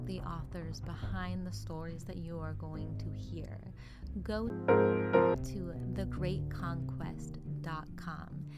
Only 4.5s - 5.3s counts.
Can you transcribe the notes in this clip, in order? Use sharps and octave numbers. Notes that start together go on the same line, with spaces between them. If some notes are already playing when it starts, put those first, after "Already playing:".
Already playing: G#2 F3 C4
G#2 F3 C4 A#4
F3 C4 A#4